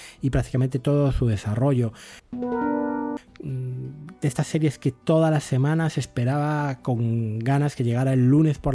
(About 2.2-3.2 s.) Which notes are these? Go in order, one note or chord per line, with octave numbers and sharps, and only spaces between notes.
B3
B4
A#4
D4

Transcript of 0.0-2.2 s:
y prácticamente todo su desarrollo